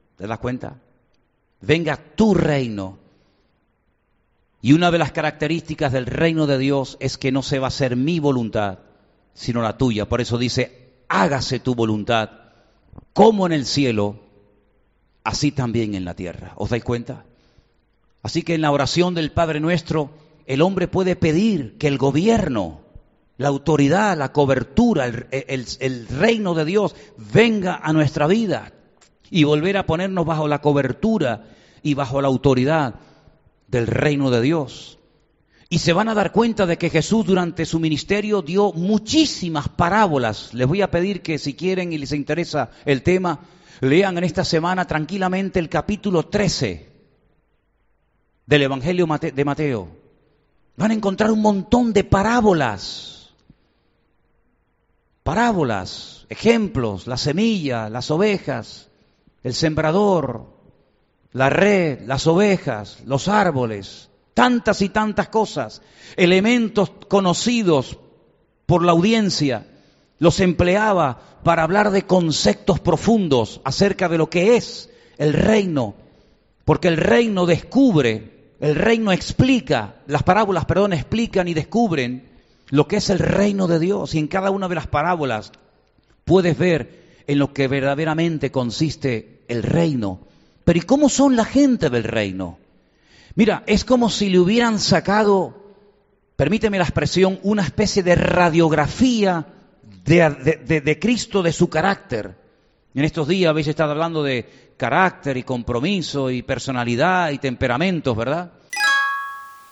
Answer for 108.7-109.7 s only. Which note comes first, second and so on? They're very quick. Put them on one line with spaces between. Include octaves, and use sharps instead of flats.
B6 G#5 G#6 E6 C#6